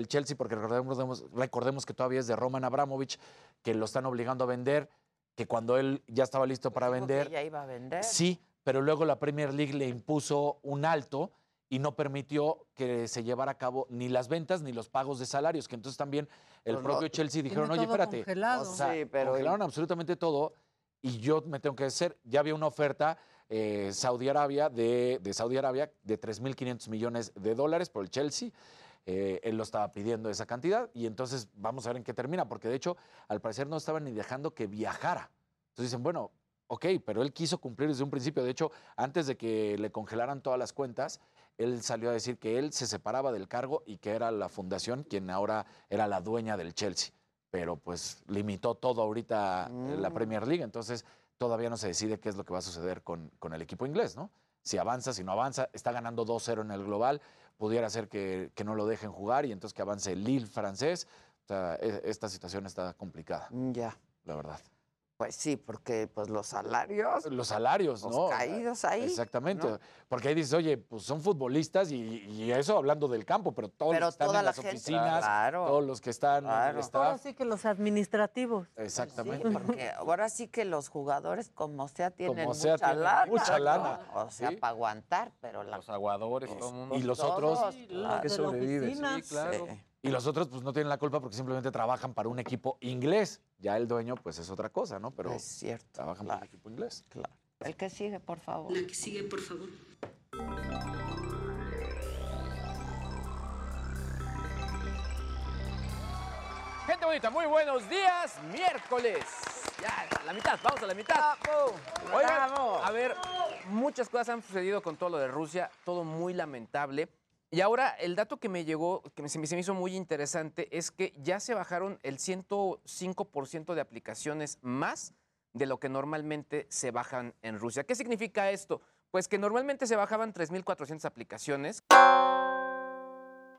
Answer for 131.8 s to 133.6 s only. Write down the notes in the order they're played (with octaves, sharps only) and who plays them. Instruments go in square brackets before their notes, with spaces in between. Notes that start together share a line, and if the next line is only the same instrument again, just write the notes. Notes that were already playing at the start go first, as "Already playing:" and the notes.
[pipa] F#3 C4